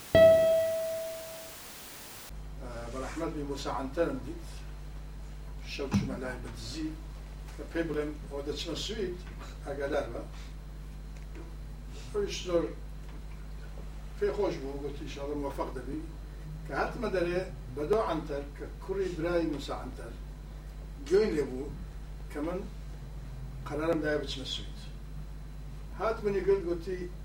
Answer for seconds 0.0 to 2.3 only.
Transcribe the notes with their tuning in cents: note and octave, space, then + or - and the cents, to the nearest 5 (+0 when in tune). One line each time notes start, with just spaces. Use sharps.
E5 -20